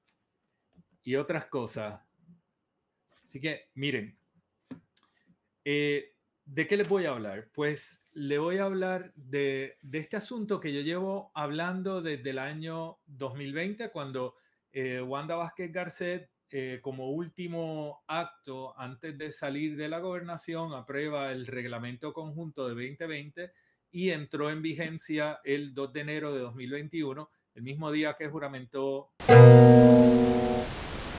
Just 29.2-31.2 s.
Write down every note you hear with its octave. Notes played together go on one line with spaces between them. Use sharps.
B2 A#3 B3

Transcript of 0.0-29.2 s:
y otras cosas. Así que miren, ¿de qué les voy a hablar? Pues le voy a hablar de, de, este asunto que yo llevo hablando desde el año 2020, cuando Wanda Vázquez Garcet eh, como último acto antes de salir de la gobernación, aprueba el reglamento conjunto de 2020 y entró en vigencia el 2 de enero de 2021, el mismo día que juramentó